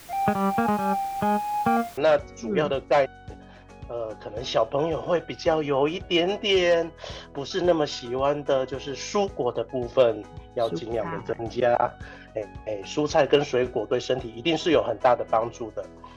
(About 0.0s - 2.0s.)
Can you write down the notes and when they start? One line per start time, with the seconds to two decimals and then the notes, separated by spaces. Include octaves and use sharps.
0.09 F5
0.13 G5
0.28 G#3
0.34 G3 G5
0.58 A#3
0.65 G#3 G#5
0.79 G3
0.93 G5
1.22 G#3 G#5
1.66 A#3 G5
1.77 F5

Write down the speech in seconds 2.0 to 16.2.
那主要的概念，呃，可能小朋友会比较有一点点不是那么喜欢的，就是蔬果的部分要尽量的增加。哎哎，蔬菜跟水果对身体一定是有很大的帮助的。